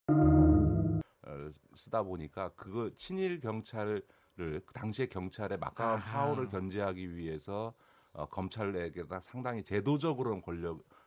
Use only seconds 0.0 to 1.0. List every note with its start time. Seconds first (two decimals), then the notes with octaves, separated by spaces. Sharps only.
0.09 D3 D#4 F4
0.23 D#2
0.38 D#3
0.52 G#2
0.67 E3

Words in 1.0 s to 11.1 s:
어, 쓰다 보니까 그거 친일 경찰을 그 당시의 경찰의 막강한 아하. 파워를 견제하기 위해서 어, 검찰에게다 상당히 제도적으로는 권력